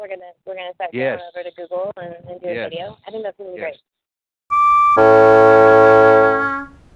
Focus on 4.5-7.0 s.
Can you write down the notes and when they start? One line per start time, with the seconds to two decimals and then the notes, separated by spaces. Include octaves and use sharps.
4.52 D6
4.97 A2 C#4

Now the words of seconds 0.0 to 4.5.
We're gonna we're gonna start Yes. going over to Google and, and do a video. I think that's gonna be Yes. great.